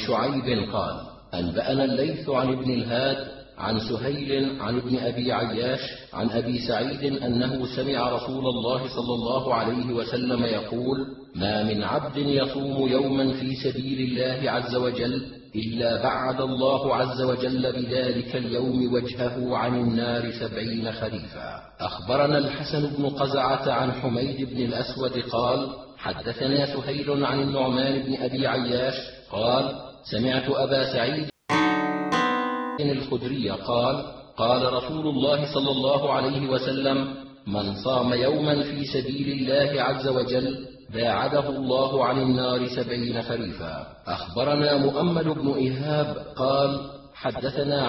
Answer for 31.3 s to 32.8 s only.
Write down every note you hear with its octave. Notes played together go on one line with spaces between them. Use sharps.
D3 F#3 D#4
B3 C4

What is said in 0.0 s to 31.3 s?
شعيب قال أنبأنا الليث عن ابن الهاد عن سهيل عن ابن أبي عياش عن أبي سعيد أنه سمع رسول الله صلى الله عليه وسلم يقول ما من عبد يصوم يوما في سبيل الله عز وجل إلا بعد الله عز وجل بذلك اليوم وجهه عن النار سبعين خريفا أخبرنا الحسن بن قزعة عن حميد بن الأسود قال حدثنا سهيل عن النعمان بن أبي عياش قال سمعت أبا سعيد